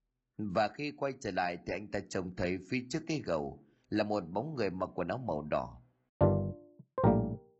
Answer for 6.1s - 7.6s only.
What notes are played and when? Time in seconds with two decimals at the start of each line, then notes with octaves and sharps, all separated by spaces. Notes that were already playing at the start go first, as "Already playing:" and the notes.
6.21 G1 G2 D#3 D4 F4
6.98 C5
7.04 A#1 A2 G3 A#3 G4 A#4